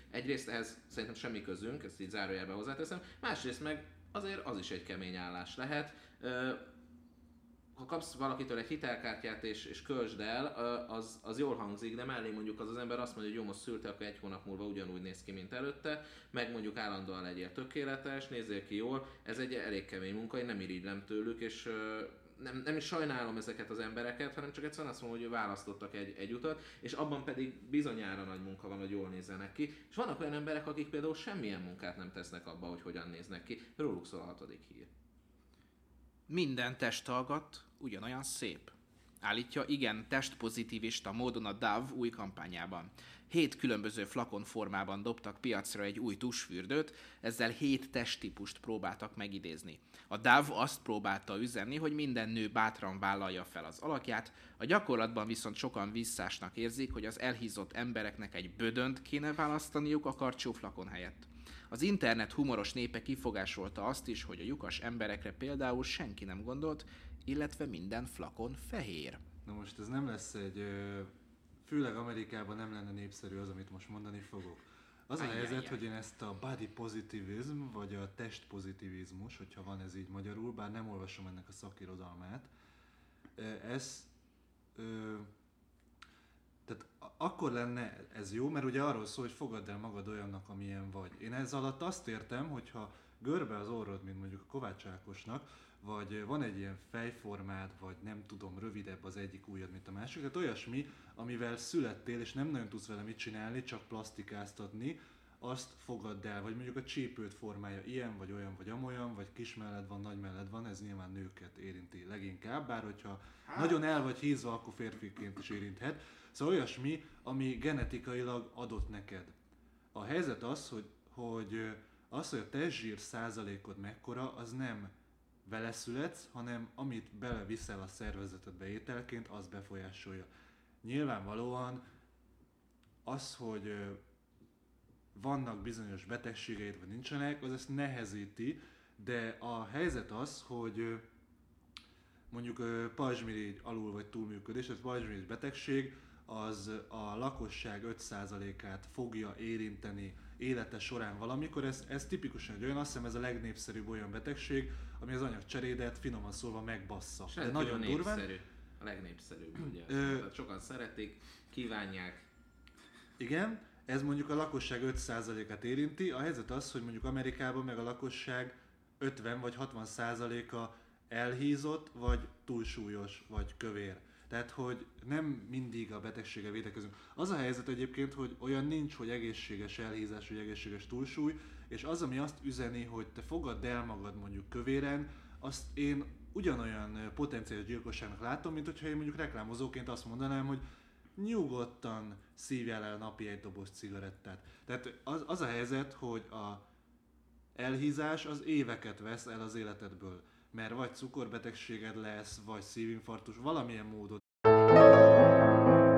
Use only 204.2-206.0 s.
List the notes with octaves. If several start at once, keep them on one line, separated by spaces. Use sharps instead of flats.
A2 A4
E3 C4 A4
D#5
C#5
A2 C#5
E3 C4
A2
E3 C4